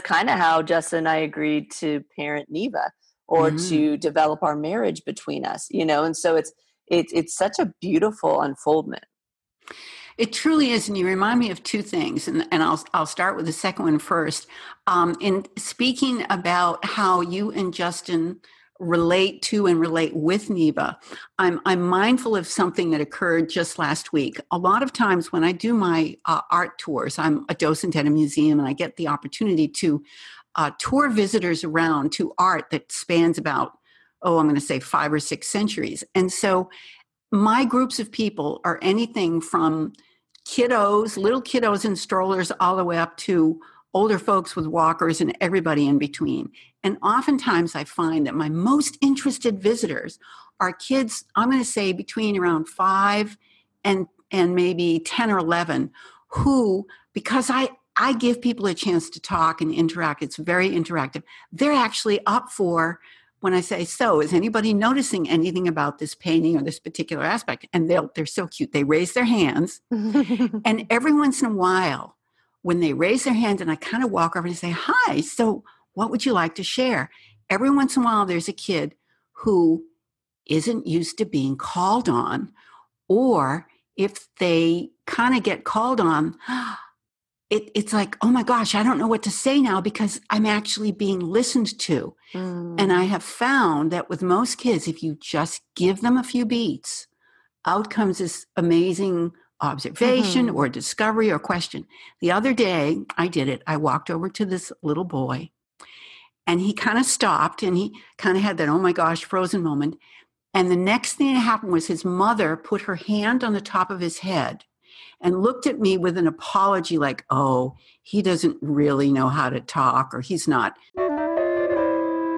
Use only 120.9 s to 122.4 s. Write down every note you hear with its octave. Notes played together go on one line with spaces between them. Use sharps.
F#4 D5 E5
D4
D#4 D5 E5
E4
F4 C#5 D#5
C5 D5
F4 C#5
E4 C5 D5